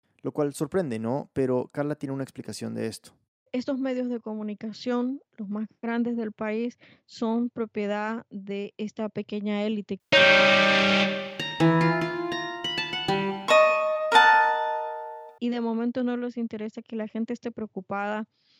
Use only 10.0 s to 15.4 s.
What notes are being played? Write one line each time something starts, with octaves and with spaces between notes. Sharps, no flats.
G3 D#4 C#5 G6
A#5
E3
F4
F4
A#5
B5
A5
F#5
G3
D#5 A5 C#6
A#4 D#5 F#5 A5